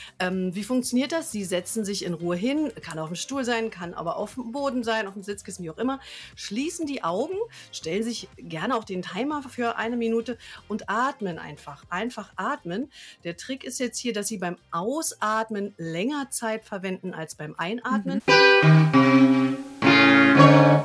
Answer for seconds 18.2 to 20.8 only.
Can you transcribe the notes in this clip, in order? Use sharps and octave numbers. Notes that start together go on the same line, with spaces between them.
G4 B4
D#3
C3
A2 C#3 F4
G#2 D3 C#5